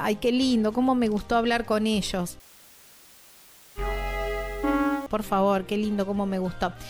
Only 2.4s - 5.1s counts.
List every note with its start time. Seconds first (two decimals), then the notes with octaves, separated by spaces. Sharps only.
3.78 F#1 G#4 E5
4.63 C#4 D4